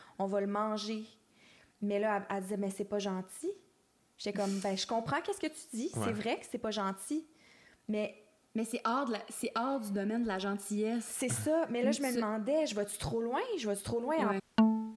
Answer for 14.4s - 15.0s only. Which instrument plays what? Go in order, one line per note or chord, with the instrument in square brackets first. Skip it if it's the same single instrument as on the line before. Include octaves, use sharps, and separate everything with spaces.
[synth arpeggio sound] A3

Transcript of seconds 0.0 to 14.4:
on va le manger. Mais là elle, elle disait mais c'est pas gentil j'étais comme ben je comprends qu'est-ce que tu dis. Ouais. c'est vrai que c'est pas gentil. Mais Mais c'est hors, de la- c'est hors du domaine de la gentillesse. c'est ça. Mais là, je me demandais, je vais-tu trop loin? Je vais-tu trop loin en Ouais.